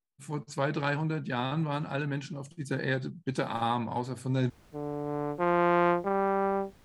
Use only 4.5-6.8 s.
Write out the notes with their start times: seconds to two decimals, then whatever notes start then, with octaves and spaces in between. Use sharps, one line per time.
4.74 D3
5.39 F3
6.05 G3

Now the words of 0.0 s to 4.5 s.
Vor 200, 300 Jahren waren alle Menschen auf dieser Erde bitte arm, außer von der